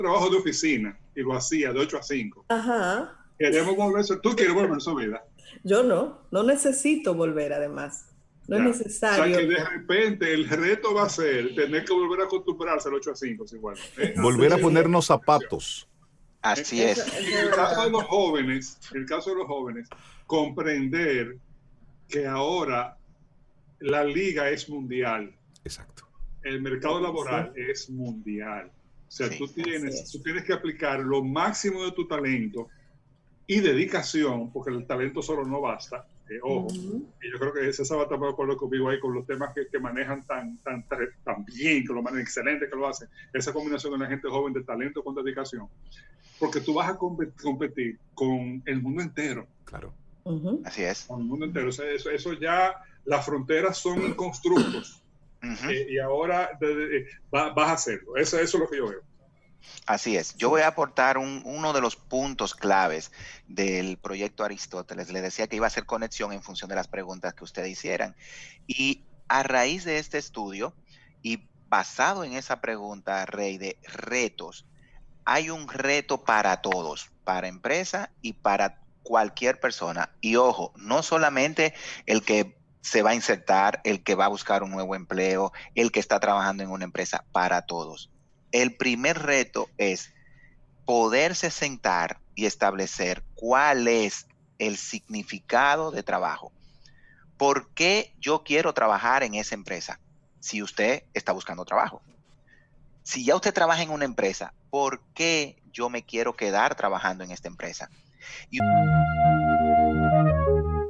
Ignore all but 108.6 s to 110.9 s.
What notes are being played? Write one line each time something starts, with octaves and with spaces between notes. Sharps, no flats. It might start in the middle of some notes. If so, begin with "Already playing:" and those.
Already playing: G#2 F5
D#3
D#2
D#2
D#3
D#2
D#2
D#2
D#3
D#3 D#5
D#5
D#2 C#5
D#2 G#4
D#2 G#4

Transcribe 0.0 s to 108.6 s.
trabajo de oficina y lo hacía de 8 a 5. Ajá. Queremos volver, tú quieres volver a su vida. Yo no, no necesito volver además. No es necesario. O sea que de repente el reto va a ser tener que volver a acostumbrarse al 8 a 5, igual. ¿eh? Volver a ponernos zapatos. Así es. En el caso de los jóvenes, en el caso de los jóvenes, comprender que ahora la liga es mundial. Exacto. El mercado laboral es mundial. O sea, tú, tienes, tú tienes que aplicar lo máximo de tu talento y dedicación, porque el talento solo no basta. Eh, ojo, y yo creo que César va a estar de acuerdo conmigo ahí con los temas que, que manejan tan, tan, tan, bien, que lo manejan excelente, que lo hacen. Esa combinación de la gente joven de talento con dedicación. Porque tú vas a competir con el mundo entero. Claro. Así es. Con el mundo entero. eso, eso ya, las fronteras son constructos. Eh, y ahora vas a hacerlo. Eso, eso es lo que yo veo. Así es. Yo voy a aportar uno de los puntos claves del proyecto Aristóteles. Le decía que iba a hacer conexión en función de las preguntas que ustedes hicieran. Y a raíz de este estudio y basado en esa pregunta, Rey, de retos, hay un reto para todos, para empresa y para cualquier persona. Y ojo, no solamente el que se va a insertar, el que va a buscar un nuevo empleo, el que está trabajando en una empresa, para todos el primer reto es poderse sentar y establecer cuál es el significado de trabajo. ¿Por qué yo quiero trabajar en esa empresa? Si usted está buscando trabajo. Si ya usted trabaja en una empresa, ¿por qué yo me quiero quedar trabajando en esta empresa? Y